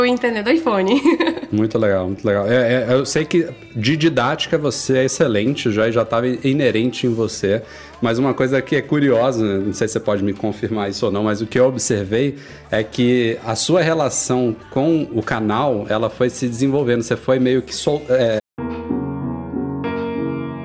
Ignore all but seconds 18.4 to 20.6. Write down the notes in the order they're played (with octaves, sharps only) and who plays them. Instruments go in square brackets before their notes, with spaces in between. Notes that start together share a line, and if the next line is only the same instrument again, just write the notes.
[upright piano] E2 [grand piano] A#3
[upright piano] C#3 F#3
E2
C#3 F#3
[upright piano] F#2 [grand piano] A#3
[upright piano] C#3 E3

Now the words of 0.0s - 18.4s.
entendendo iPhone. Muito legal, muito legal. É, é, eu sei que de didática você é excelente já já estava inerente em você. Mas uma coisa que é curiosa, não sei se você pode me confirmar isso ou não, mas o que eu observei é que a sua relação com o canal, ela foi se desenvolvendo. Você foi meio que sol, é,